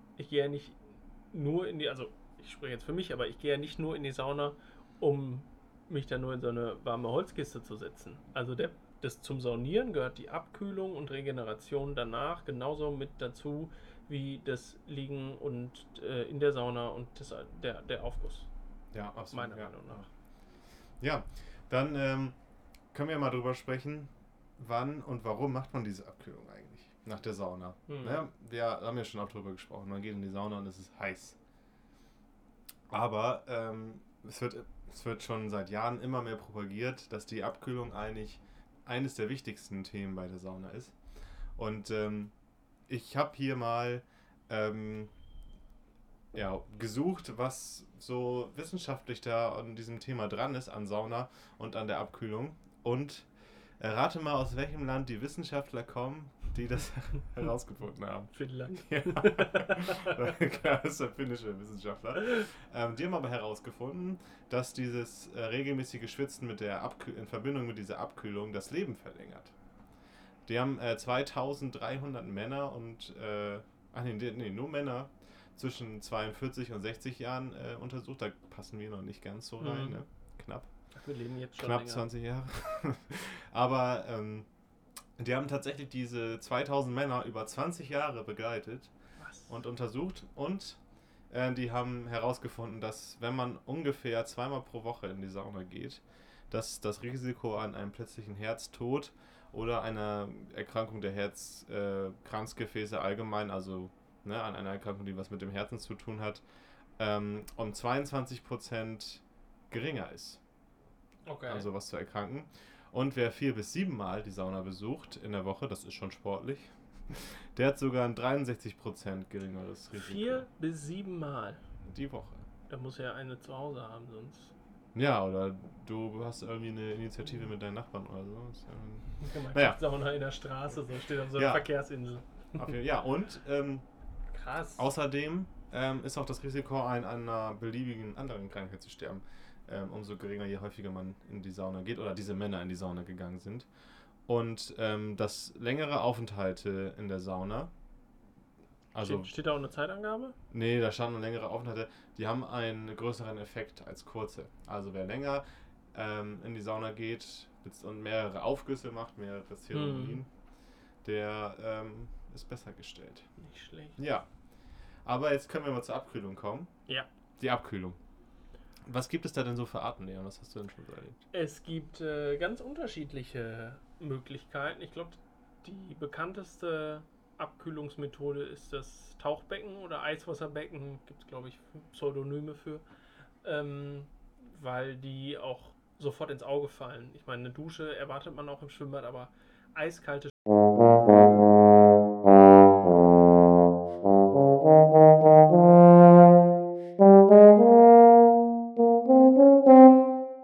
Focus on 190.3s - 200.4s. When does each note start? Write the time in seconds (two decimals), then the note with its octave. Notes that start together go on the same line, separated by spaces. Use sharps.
190.48 G#2
190.78 A#2
191.07 G#2
191.38 G#2
192.26 G2
192.85 F2
194.04 G2
194.34 C#3
194.63 D#3
194.93 D#3
195.22 D#3
195.52 F3
197.00 G3
197.30 G#3
197.59 A#3
198.78 A#3
199.08 C4
199.37 C#4
199.67 C4